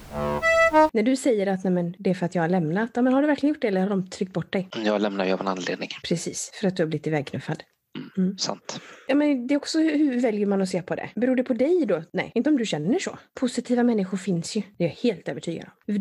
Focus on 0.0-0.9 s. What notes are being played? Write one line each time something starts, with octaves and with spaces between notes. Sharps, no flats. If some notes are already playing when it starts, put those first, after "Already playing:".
D2
E5
D#4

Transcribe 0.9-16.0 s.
När du säger att nej, men, det är för att jag har lämnat, ja, men har du verkligen gjort det eller har de tryckt bort dig? Jag lämnar ju av en anledning. Precis, för att du har blivit ivägknuffad. Mm. Sant. Ja, men det är också hur väljer man att se på det? Beror det på dig då? Nej, inte om du känner så. Positiva människor finns ju. Det är jag helt övertygad om.